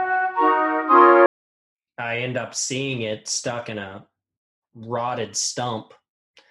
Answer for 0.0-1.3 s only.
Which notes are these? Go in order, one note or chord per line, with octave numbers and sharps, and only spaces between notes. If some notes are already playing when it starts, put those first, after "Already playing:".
Already playing: F#4
D#4 F#4 A#4 A#5 C#6
C#4 F4 A#4 C#5 C6 D#6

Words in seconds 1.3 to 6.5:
I end up seeing it stuck in a rotted stump.